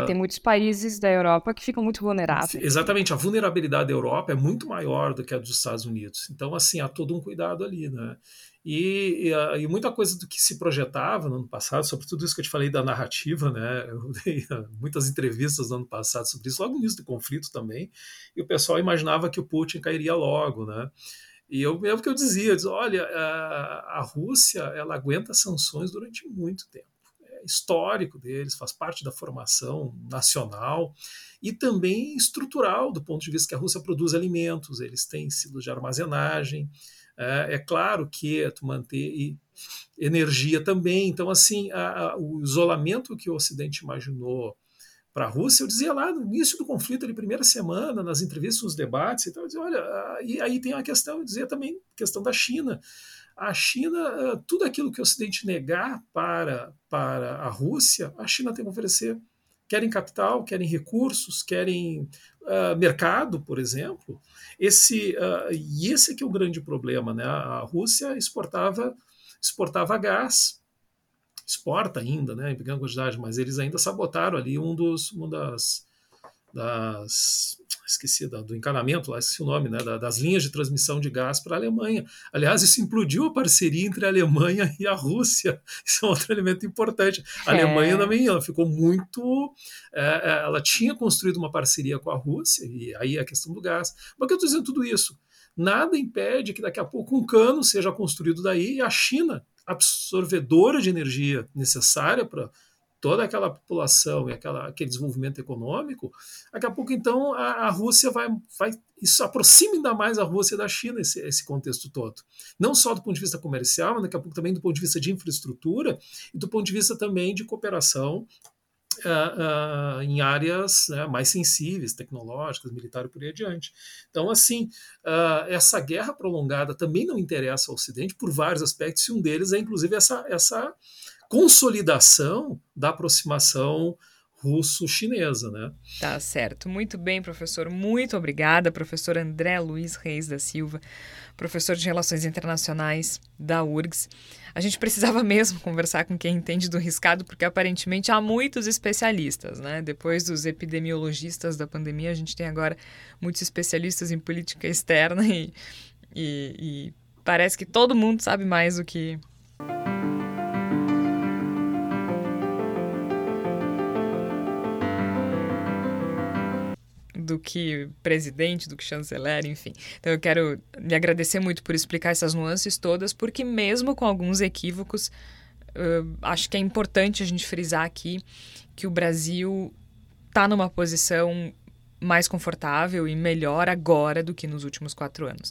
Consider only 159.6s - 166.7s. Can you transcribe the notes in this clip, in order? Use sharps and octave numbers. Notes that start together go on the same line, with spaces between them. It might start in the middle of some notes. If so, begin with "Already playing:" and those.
Already playing: D3 D4
F4
G3
D3
D4
F4
G3
D3
D4
F4
G3
D3
D4
F4
G3
F3
D4
G4
A3
F3
D4
G4
A3
F3
D4
G4
A3
F3
D4
G4
A3
G2
G3
C4
E3
G2
G3
C4
E3
G2
G3
C4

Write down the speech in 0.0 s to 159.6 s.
Sim, tem muitos países da Europa que ficam muito vulneráveis. Exatamente, a vulnerabilidade da Europa é muito maior do que a dos Estados Unidos. Então, assim, há todo um cuidado ali, né? E, e, ah, e, muita coisa do que se projetava no ano passado, sobre tudo isso que eu te falei da narrativa, né? Eu dei ah, muitas entrevistas no ano passado sobre isso, logo no início do conflito também, e o pessoal imaginava que o Putin cairia logo, né? E eu mesmo que eu dizia, eu dizia, olha, a, a Rússia ela aguenta sanções durante muito tempo. É histórico deles, faz parte da formação nacional e também estrutural, do ponto de vista que a Rússia produz alimentos, eles têm ciclos de armazenagem. É, é claro que tu manter energia também. Então, assim, a, a, o isolamento que o Ocidente imaginou para a Rússia, eu dizia lá no início do conflito, ali, primeira semana, nas entrevistas, nos debates, então, eu dizia, olha, e aí tem a questão, eu dizia também, questão da China. A China, eh, tudo aquilo que o Ocidente negar para, para a Rússia, a China tem que oferecer. Querem capital, querem recursos, querem uh, mercado, por exemplo. Esse, uh, e esse que é o grande problema. Né? A Rússia exportava, exportava gás exporta ainda, né, em pequena quantidade, mas eles ainda sabotaram ali um dos, uma das, das esqueci do encanamento lá, esqueci o nome, né, das linhas de transmissão de gás para a Alemanha. Aliás, isso implodiu a parceria entre a Alemanha e a Rússia. Isso é um outro elemento importante. A é. Alemanha também ela ficou muito. É, é, ela tinha construído uma parceria com a Rússia, e aí a questão do gás. Por que eu estou dizendo tudo isso? Nada impede que daqui a pouco um cano seja construído daí e a China absorvedora de energia necessária para toda aquela população e aquela, aquele desenvolvimento econômico, daqui a pouco então a, a, Rússia vai, vai isso aproxima ainda mais a Rússia da China esse, esse contexto todo, não só do ponto de vista comercial, mas daqui a pouco também do ponto de vista de infraestrutura e do ponto de vista também de cooperação Uh, uh, em áreas né, mais sensíveis, tecnológicas, militar e por aí adiante. Então, assim, uh, essa guerra prolongada também não interessa ao Ocidente por vários aspectos, e um deles é, inclusive, essa, essa consolidação da aproximação russo-chinesa, né? Tá certo. Muito bem, professor. Muito obrigada, professor André Luiz Reis da Silva, professor de Relações Internacionais da URGS. A gente precisava mesmo conversar com quem entende do riscado, porque aparentemente há muitos especialistas, né? Depois dos epidemiologistas da pandemia, a gente tem agora muitos especialistas em política externa e, e, e parece que todo mundo sabe mais do que